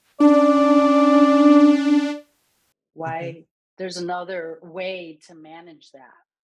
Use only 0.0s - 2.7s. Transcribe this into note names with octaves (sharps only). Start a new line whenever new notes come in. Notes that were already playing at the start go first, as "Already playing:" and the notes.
C#4 D4 D5